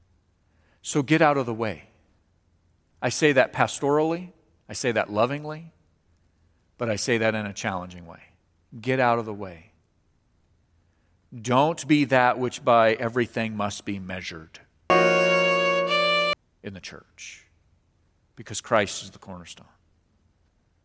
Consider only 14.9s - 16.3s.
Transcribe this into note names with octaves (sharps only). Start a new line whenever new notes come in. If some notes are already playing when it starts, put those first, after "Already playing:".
Already playing: F3 A#3 D#4 F#4 C#5
D5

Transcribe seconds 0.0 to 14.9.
So get out of the way. I say that pastorally, I say that lovingly, but I say that in a challenging way. Get out of the way. Don't be that which by everything must be measured